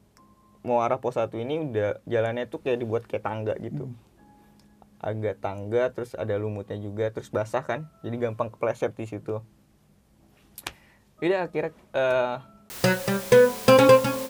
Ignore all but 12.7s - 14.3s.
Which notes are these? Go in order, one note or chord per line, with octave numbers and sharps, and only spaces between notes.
F#3
G3
B3
C4
C#4
C4
C#4